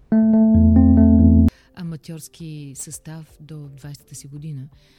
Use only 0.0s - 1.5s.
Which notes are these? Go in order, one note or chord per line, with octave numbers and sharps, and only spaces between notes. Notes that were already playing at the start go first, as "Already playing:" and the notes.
A3
A3
E2
C4
A3
E2